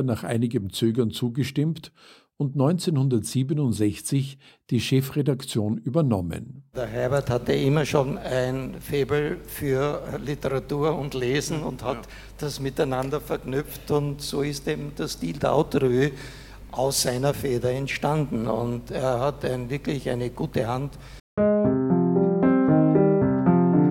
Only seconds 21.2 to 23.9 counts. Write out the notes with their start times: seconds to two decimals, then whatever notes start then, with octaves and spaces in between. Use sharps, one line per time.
21.38 G#3
21.64 C3
21.90 F3
22.16 G3
22.43 C4
22.68 D#3
22.95 G3
23.21 C3
23.46 F3
23.73 D3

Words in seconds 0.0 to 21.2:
nach einigem Zögern zugestimmt und 1967 die Chefredaktion übernommen. Der Herbert hatte immer schon ein Faible für Literatur und Lesen und hat ja. das miteinander verknüpft und so ist eben der Stil der Autorevue aus seiner Feder entstanden und er hat ein, wirklich eine gute Hand